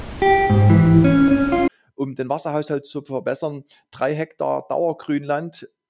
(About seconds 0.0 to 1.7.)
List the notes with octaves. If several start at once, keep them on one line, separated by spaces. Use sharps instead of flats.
G4
G#2
E3
C#4
C#4
F4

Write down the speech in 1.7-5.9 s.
um den Wasserhaushalt zu verbessern, drei Hektar Dauergrünland